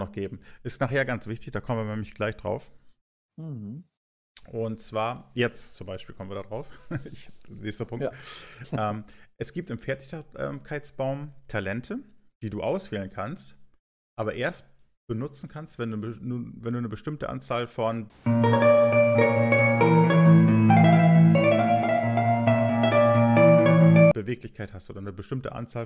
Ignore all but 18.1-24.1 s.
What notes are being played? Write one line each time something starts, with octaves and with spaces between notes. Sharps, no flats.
A#2
A#2 A#4
C#5
D5
A#2
A#2 D5
A#2 A#4
C#5
A#2
C#5
A#2
E3 A#4
E3
C#5
A2
A2
E3 G5
F5
E5
E3 F5
E5
A2
A2 C#5
D5
E5
A#2 F5
A#2 F5
E5
A#2
F5
A#2
A#2 E5
A#2
E5
A#2 D5
A#2
E3 D5
E3
C#5
A2
D5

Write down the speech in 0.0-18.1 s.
noch geben. Ist nachher ganz wichtig, da kommen wir nämlich gleich drauf. Mhm. Und zwar, jetzt zum Beispiel kommen wir da drauf. ich, nächster Punkt. Ja. ähm, es gibt im Fertigkeitsbaum Talente, die du auswählen kannst, aber erst benutzen kannst, wenn du, wenn du eine bestimmte Anzahl von